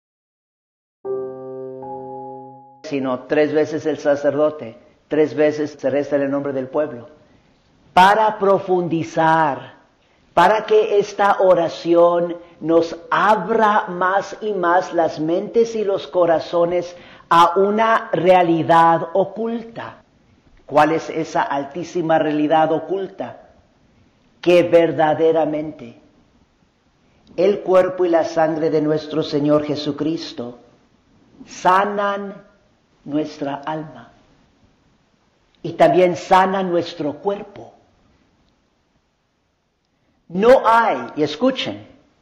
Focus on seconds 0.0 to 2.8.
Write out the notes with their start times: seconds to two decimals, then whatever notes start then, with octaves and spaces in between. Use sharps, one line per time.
1.05 C3 G4
1.82 G#5